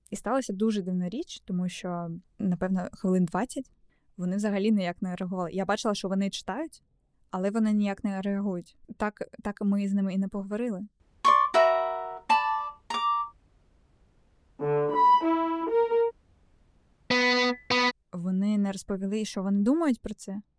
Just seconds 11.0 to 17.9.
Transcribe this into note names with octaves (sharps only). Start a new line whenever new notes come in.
D5 C6 C#6
F#4 A#4 E5 B5
D5 A5 B5
A#5 D6
D3
B5
E4
A#4
B3
B3